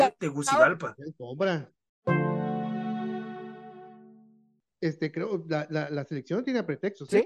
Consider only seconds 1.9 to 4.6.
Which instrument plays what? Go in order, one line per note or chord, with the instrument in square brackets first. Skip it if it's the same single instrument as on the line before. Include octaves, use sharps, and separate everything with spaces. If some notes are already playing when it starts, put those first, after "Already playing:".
[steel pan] D3 F3 C5 [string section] A3 F#4